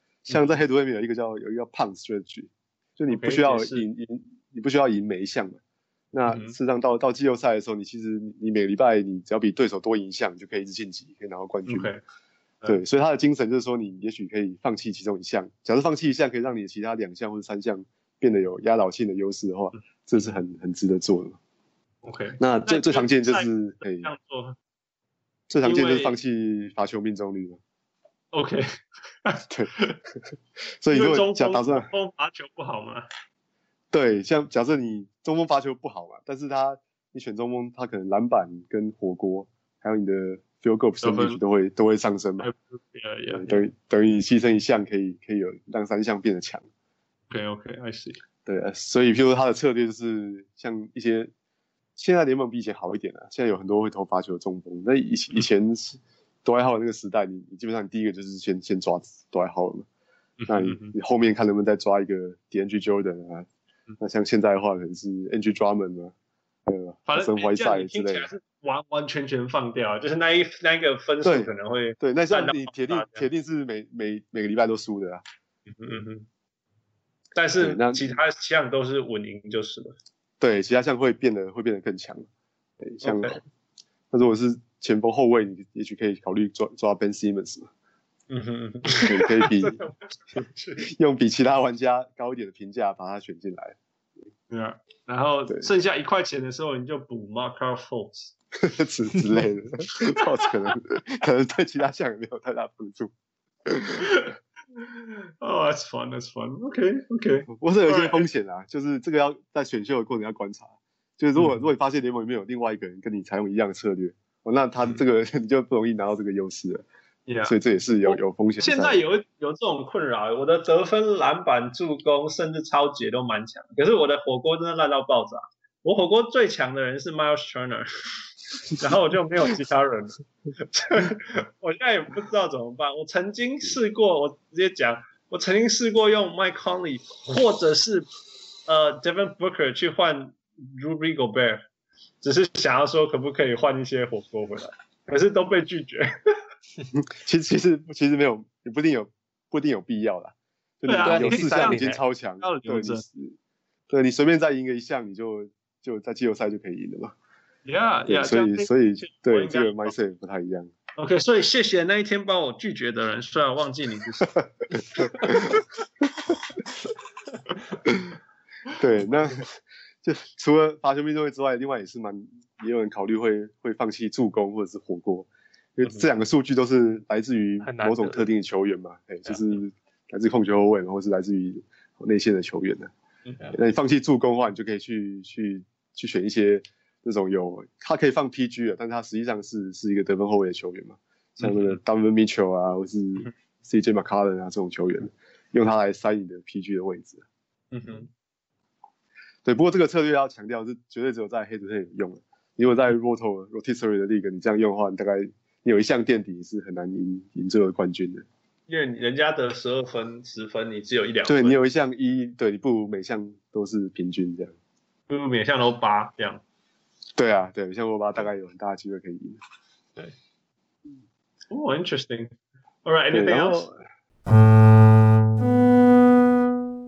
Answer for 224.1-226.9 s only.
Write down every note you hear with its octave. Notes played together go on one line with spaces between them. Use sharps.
A2
B3